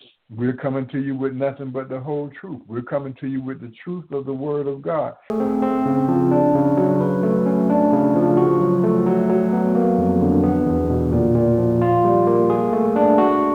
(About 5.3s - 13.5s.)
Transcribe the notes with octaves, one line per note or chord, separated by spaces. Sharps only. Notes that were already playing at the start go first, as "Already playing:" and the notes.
Already playing: A3 G#4
C4
C4
C#3
F3
D4
C#3
F#3
B4
A3
C#4
D4
C#3
F3
F#4
F#3
A3
F#3
F#3
B3
A#3
F2
D3
B3
E2
B2
A#2
A#2
F3
F4
G3
A#3
G#4
A3
D4
F#4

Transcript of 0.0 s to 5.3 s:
we're coming to you with nothing but the whole truth. We're coming to you with the truth of the Word of God,